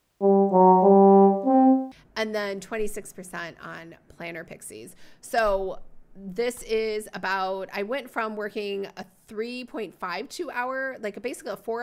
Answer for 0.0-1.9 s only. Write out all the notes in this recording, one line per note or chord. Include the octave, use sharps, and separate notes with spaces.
G3
F#3
G3
C4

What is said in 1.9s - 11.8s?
and then 26% on Planner Pixies. So this is about i went from working a 3.52 hour like a basically a four